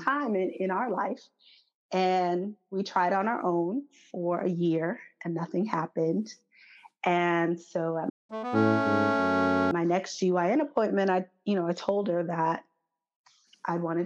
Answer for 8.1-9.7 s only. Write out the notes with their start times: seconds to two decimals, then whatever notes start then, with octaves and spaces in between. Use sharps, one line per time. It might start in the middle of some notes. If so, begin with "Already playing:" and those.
8.31 A3
8.43 B3
8.53 A2 A3 C#4
8.86 G#2
9.19 F#2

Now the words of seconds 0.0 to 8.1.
mm-hmm. time in, in our life. And we tried on our own for a year and nothing happened. And so at